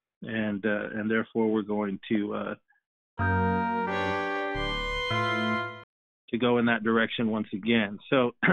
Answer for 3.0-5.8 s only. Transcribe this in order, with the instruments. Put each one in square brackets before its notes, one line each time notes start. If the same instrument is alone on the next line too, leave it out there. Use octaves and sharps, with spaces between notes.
[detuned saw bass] F#2 [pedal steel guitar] A#3 D#6 G6 [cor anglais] A#4
[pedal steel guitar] D4 [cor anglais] G4 [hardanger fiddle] B4 C#5
[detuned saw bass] D1 [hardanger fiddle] B4 C6
[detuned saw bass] A2 [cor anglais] F4 [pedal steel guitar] E5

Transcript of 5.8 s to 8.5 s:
to go in that direction once again. So,